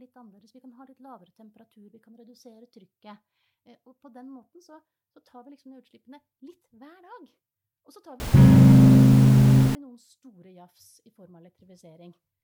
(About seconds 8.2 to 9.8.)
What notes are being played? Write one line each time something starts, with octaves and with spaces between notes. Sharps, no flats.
C3 F#3 G#3 C4